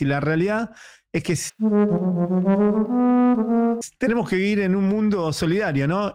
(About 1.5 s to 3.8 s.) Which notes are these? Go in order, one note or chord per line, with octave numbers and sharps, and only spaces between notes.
A3
G#3
F3
F#3
F3
F#3
G3
G#3
A3
B3
A3
A#3